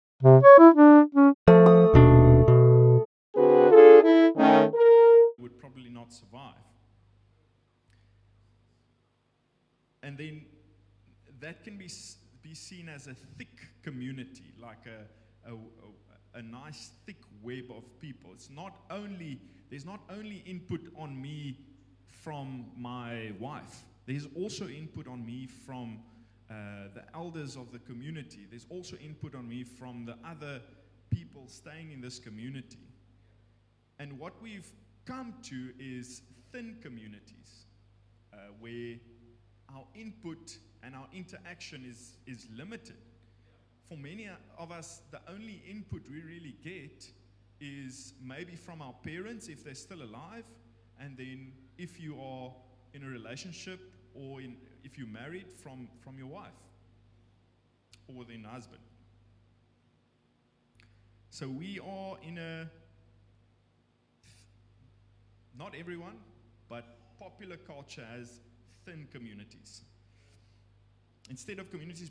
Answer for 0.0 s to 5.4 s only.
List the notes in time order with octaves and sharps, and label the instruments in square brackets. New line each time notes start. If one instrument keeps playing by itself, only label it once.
[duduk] C3
C#5
E4
D4
C#4
[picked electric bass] F3 [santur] A3
[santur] D#6
[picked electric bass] D#1 B2 D4
B2
[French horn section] D3 C4 D4 F#4 G#4 B4
D4 F4 G#4 A4
E4 A4
D#3 A3 C#4
A#4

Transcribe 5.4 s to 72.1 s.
would probably not survive. And then that can be, be seen as a thick community, like a, a, a, a nice thick web of people. It's not only, there's not only input on me from my wife, there's also input on me from uh, the elders of the community. There's also input on me from the other people staying in this community. And what we've come to is thin communities uh, where our input and our interaction is, is limited. For many of us, the only input we really get is maybe from our parents if they're still alive, and then if you are in a relationship or in, if you're married, from, from your wife or within husband. So we are in a, not everyone, but popular culture has thin communities. Instead of communities